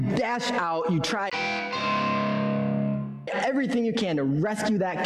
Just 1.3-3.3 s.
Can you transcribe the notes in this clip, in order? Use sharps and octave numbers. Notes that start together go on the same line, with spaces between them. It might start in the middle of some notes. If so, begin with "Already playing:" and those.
B4 G5
C#2 C5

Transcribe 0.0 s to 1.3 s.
dash out, you try